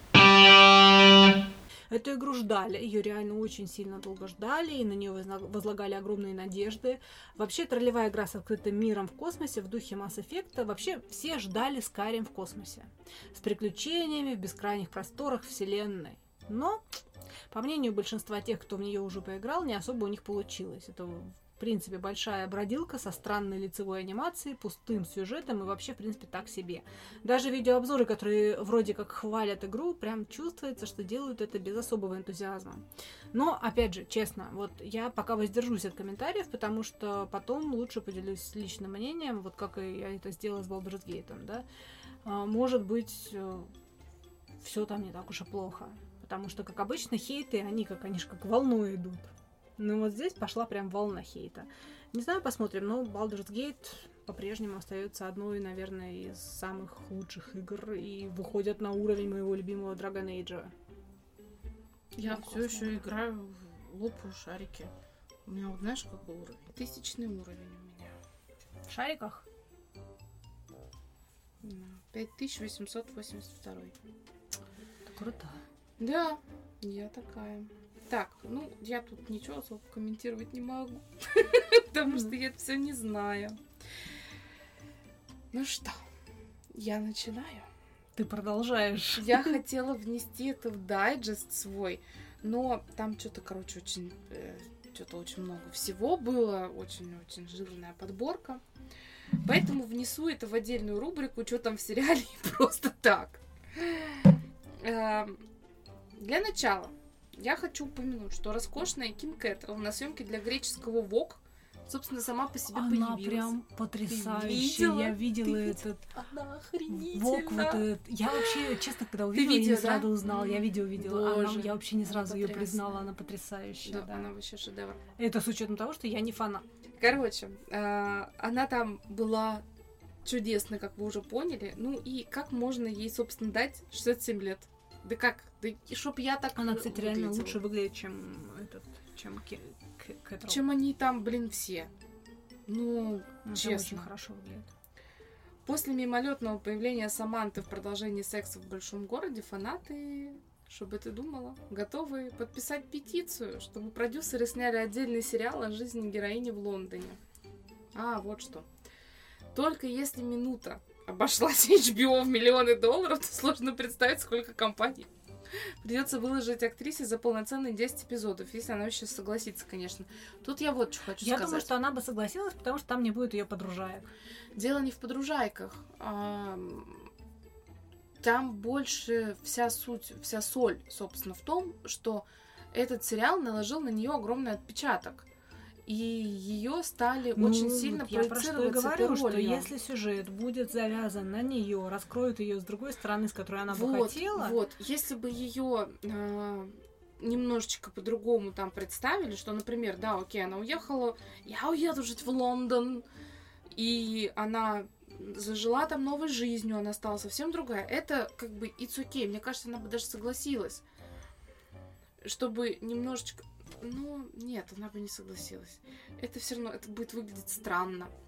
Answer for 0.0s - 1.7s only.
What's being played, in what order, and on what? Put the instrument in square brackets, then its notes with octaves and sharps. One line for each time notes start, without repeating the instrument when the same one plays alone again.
[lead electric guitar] G3 G4